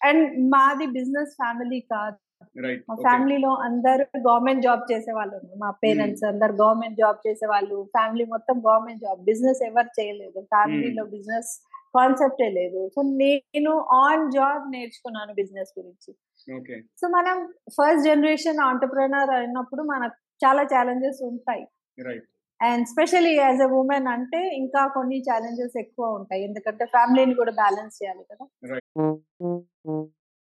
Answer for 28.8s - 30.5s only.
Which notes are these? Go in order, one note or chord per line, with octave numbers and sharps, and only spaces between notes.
D#3
F3
D#3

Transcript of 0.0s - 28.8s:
అండ్ మాది బిజినెస్ ఫ్యామిలీ కాదు. మా ఫ్యామిలీలో అందరూ గవర్నమెంట్ జాబ్ చేసే వాళ్ళు ఉన్నారు. మా పేరెంట్స్ అందరు గవర్నమెంట్ జాబ్ చేసే వాళ్ళు ఫ్యామిలీ మొత్తం గవర్నమెంట్ జాబ్ బిజినెస్ ఎవరు చేయలేదు. ఫ్యామిలీలో బిజినెస్ కాన్సెప్టే లేదు. సో నేను ఆన్ జాబ్ నేర్చుకున్నాను బిజినెస్ గురించి. సో మనం ఫస్ట్ జనరేషన్ ఆంటర్ప్రినర్ అయినప్పుడు మనకు చాలా ఛాలెంజెస్ ఉంటాయి. And specially as a women అంటే ఇంకా కొన్ని ఛాలెంజెస్ ఎక్కువ ఉంటాయి. ఎందుకంటే ఫ్యామిలీని కూడా బ్యాలెన్స్ చేయాలి కదా.